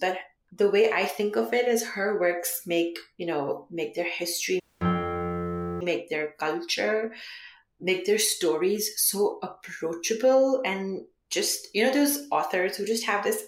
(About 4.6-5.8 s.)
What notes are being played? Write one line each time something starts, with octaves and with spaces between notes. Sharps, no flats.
F2 G5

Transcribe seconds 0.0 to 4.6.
But the way I think of it is her works make, you know, make their history,